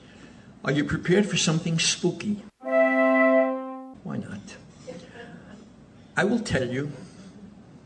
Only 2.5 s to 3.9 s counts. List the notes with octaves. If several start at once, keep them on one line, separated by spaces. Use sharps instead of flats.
C4 E5